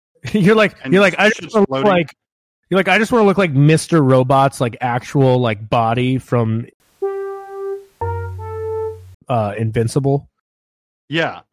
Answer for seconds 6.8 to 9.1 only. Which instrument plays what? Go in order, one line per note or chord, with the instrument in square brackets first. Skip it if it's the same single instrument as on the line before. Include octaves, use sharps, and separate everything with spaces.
[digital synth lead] G4
[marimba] F#2 [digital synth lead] A#4
[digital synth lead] A4